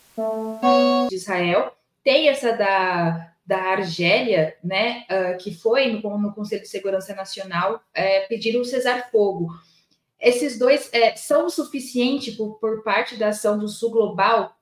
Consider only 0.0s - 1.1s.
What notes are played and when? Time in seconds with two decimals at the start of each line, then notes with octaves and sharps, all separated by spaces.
0.17 A3
0.62 B3 C#5